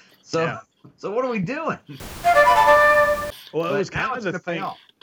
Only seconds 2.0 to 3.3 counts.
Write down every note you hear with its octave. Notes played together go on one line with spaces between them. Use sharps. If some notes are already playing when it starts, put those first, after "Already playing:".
F5
D5
B5
A5
D5